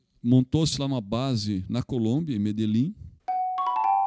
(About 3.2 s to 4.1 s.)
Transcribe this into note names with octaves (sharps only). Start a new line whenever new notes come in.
F#5
C#6
B5
A5
G5